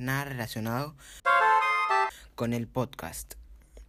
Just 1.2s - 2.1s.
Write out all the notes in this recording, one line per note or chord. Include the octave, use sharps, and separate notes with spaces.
C5 C#5 F5
A4 C5
C6 D#6
G4 E5 A5